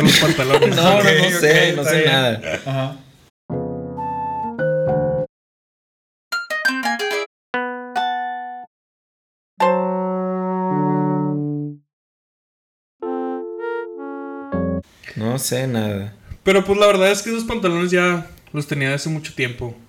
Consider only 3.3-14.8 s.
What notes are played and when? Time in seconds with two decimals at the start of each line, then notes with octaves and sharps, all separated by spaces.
3.50 F2 C#3 B3
3.97 A5
4.43 A#3
4.58 D#3 C5 F#6
4.86 E1 D2 F#5
6.32 F6
6.50 D#5
6.65 C4 G6
6.83 A#3 G#5
6.99 G#4 G5
7.11 E4 G#4 D5 E5
7.54 B3
7.96 F#5 A5
9.60 F#3 C5 A5
10.71 D3
13.02 C4 F4 A4
13.56 A#4
13.94 C#4
14.52 F2 G3 C#5